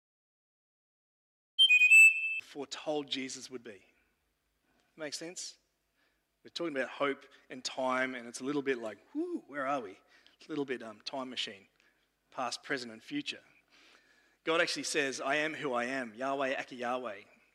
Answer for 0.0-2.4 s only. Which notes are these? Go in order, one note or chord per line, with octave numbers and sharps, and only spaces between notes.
G7
D#7
D#7
E7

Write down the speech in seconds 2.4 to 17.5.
foretold Jesus would be. Make sense? We're talking about hope and time, and it's a little bit like, whoo, where are we? a little bit um, time machine, past, present, and future. God actually says, I am who I am, Yahweh Aka Yahweh,